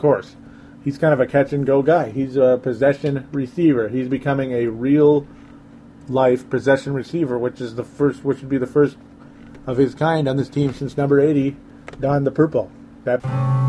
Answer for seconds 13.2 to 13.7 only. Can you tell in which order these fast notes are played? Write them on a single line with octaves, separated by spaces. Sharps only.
C3 A3 C#4